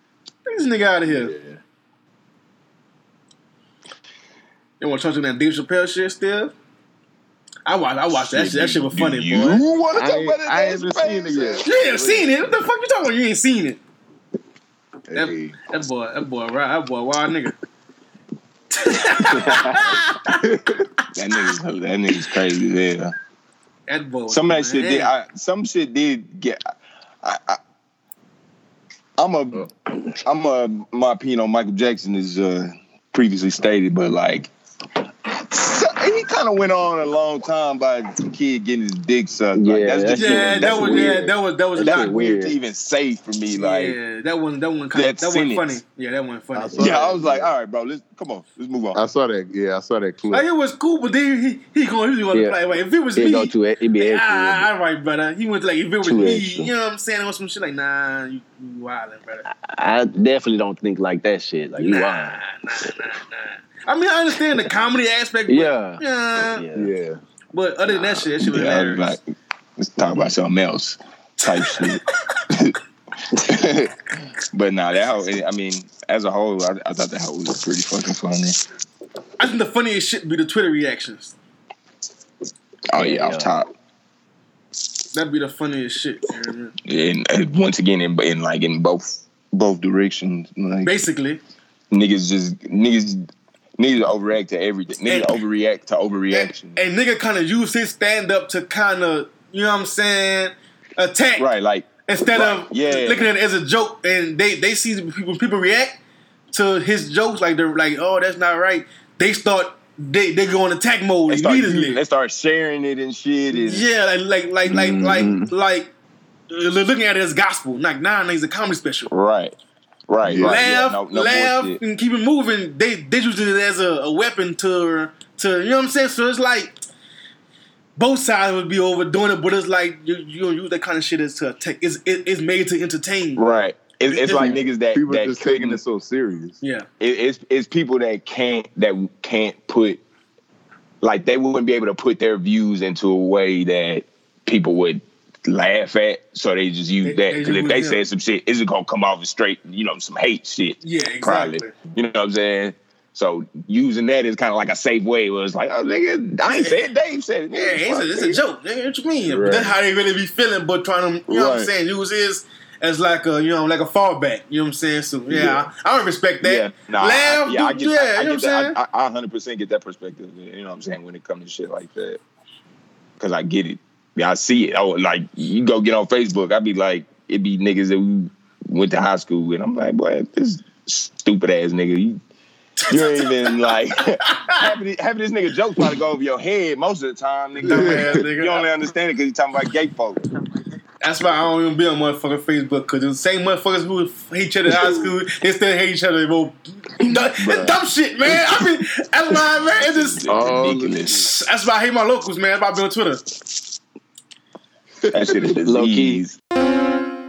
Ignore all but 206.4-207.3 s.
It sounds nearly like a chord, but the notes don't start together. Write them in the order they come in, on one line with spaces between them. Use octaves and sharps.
F4 C4 C#4